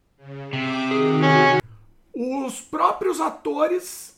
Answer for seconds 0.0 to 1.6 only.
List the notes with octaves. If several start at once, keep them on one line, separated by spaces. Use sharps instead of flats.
C#3
C3 G5 D6
D#3 F#4 G#4
C#4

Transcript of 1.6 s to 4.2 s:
Os próprios atores.